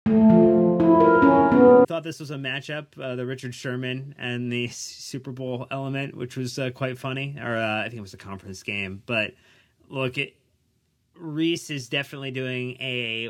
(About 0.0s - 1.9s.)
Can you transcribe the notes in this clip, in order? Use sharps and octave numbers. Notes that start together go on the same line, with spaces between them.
A3
F3
E4
A#4
C#4
B3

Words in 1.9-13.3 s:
thought this was a matchup uh, the Richard Sherman and the Super Bowl element which was uh, quite funny or uh, I think it was a conference game but look it Reece is definitely doing a